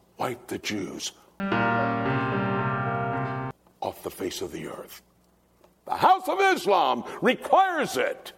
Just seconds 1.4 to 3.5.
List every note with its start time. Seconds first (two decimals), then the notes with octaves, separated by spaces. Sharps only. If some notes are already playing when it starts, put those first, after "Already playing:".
Already playing: G3 G4
1.52 A#2
1.79 C#4
2.06 C3
2.32 G3
2.59 C3
2.86 A#3
3.13 C3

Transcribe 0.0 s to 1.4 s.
wipe the Jews